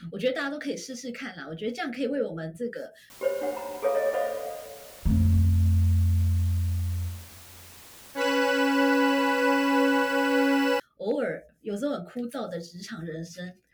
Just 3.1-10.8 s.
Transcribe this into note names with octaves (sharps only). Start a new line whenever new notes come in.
G4 C5 C#5
D4 F#5
A#5
G#4 A4 C#5 F5
A4 C#5 D#5
A4 C5 D5 D#5 F5 F#5
F2 A3
C#4 B4 B5 F#6 E7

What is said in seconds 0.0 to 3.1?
我觉得大家都可以试试看啦。我觉得这样可以为我们这个